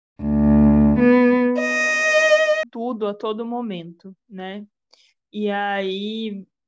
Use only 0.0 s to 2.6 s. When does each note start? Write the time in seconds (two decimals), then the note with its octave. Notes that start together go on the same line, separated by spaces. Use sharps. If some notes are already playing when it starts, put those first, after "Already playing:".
0.24 D2
1.00 B3
1.60 D#5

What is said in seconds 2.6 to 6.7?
tudo a todo momento, né? E aí,